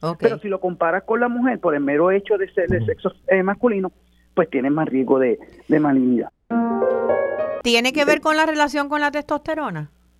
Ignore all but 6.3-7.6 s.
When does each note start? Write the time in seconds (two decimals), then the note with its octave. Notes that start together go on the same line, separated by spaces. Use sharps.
6.50 A#3
6.70 G4
6.82 C5
6.89 A#4
7.09 C#5
7.38 D#5